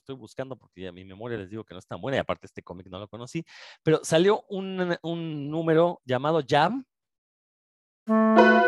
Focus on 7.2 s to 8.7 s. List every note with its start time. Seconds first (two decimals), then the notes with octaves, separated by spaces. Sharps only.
8.07 A3
8.36 F4 F#4 B4